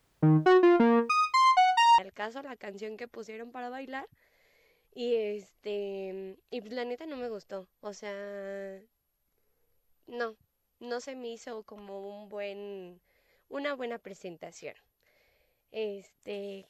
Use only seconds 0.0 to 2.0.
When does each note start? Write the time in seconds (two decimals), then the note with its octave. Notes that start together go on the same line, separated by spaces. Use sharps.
0.22 D#3
0.46 F#4
0.63 F4
0.80 A#3
1.09 D#6
1.34 C6
1.57 F#5
1.77 A#5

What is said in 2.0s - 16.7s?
al caso la canción que pusieron para bailar. Y este, y pues la neta no me gustó. O sea, no, no se me hizo como un buen, una buena presentación. Este,